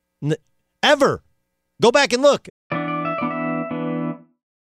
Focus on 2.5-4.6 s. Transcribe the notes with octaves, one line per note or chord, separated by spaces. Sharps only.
E3 B3 D4 D5
D5
E5
E3 B3 D4 D5
E5
E3 B3 D4